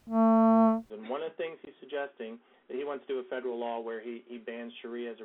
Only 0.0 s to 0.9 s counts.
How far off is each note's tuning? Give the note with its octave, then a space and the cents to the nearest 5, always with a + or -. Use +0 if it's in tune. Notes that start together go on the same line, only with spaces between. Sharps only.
A3 +35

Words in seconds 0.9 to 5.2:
And one of the things he's suggesting that he wants to do a federal law where he, he bans Sharia as a